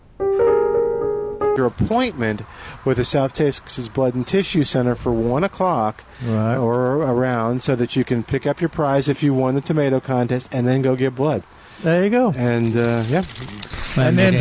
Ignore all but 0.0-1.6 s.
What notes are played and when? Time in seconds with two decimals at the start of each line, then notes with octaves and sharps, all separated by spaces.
0.20 G4
0.39 A#4
0.47 G#4
0.74 A#4
1.01 G#4
1.41 G#4